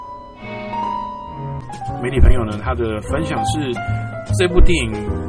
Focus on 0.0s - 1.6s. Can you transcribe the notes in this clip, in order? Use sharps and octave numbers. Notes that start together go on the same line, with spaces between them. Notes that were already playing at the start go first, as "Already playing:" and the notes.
Already playing: B5
A#2 G#3 D#4 F#4
A#5
B5
D#2 C#3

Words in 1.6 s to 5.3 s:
媒体朋友呢，他的分享是这部电影。